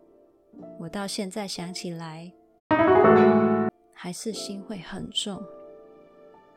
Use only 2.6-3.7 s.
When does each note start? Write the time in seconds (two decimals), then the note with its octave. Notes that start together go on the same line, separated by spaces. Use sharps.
2.71 D#4
2.79 E4
2.87 F#4
2.95 G#4
3.03 A2 E3 G#3 F#4 A4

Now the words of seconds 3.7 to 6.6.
还是心会很重。